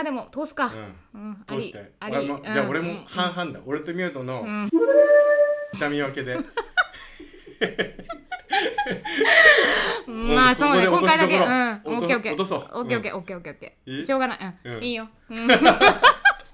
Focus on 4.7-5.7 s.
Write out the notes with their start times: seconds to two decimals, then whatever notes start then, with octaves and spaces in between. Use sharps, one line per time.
4.72 E4
4.79 A#4
4.87 C#5
4.94 D5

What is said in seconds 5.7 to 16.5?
痛み分けで、うん。まあそうね。今回だけ。うん。オッケーオッケー。落とそう。オッケーオッケーオッケーオッケー。オッケーしょうがない。うん、うん。いいよ、うん、 で